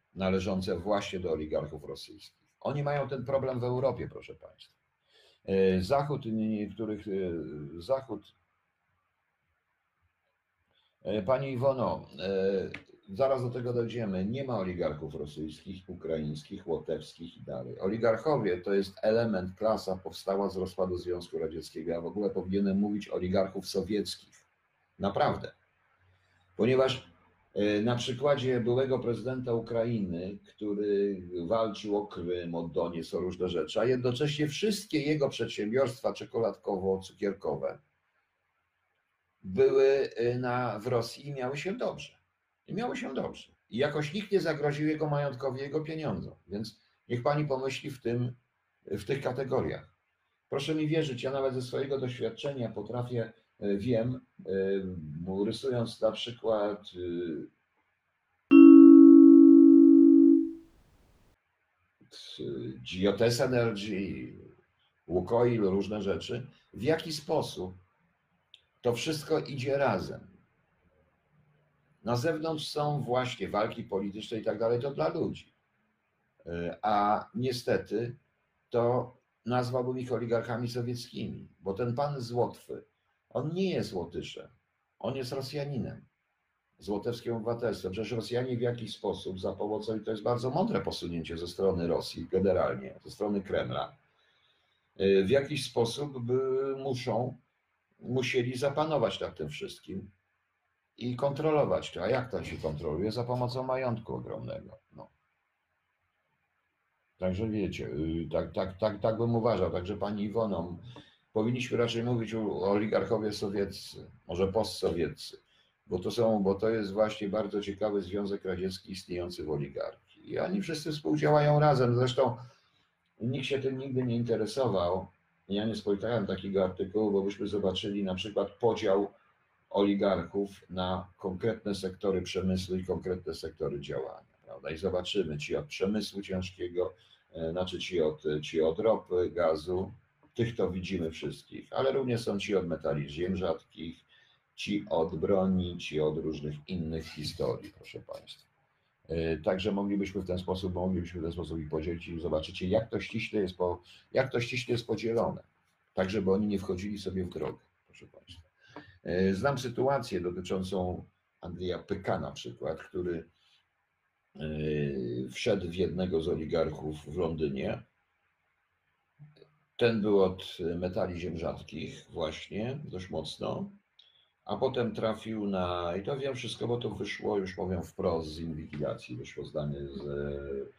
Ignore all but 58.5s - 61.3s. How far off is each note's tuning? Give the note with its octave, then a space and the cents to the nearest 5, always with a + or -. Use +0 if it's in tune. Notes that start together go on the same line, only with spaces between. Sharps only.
C#4 +0 E4 +0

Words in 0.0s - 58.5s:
należące właśnie do oligarchów rosyjskich. Oni mają ten problem w Europie, proszę Państwa. Y, Zachód, niektórych, y, Zachód E, Pani Iwono, e, zaraz do tego dojdziemy. Nie ma oligarchów rosyjskich, ukraińskich, łotewskich i dalej. Oligarchowie to jest element, klasa powstała z rozpadu Związku Radzieckiego. Ja w ogóle powinienem mówić oligarchów sowieckich. Naprawdę. Ponieważ e, na przykładzie byłego prezydenta Ukrainy, który walczył o Krym, o Doniec, o różne rzeczy, a jednocześnie wszystkie jego przedsiębiorstwa czekoladkowo-cukierkowe były y, na, w Rosji i miały się dobrze. I miały się dobrze. I jakoś nikt nie zagroził jego majątkowi, jego pieniądzom. Więc niech pani pomyśli w, tym, w tych kategoriach. Proszę mi wierzyć, ja nawet ze swojego doświadczenia potrafię, wiem, y, rysując na przykład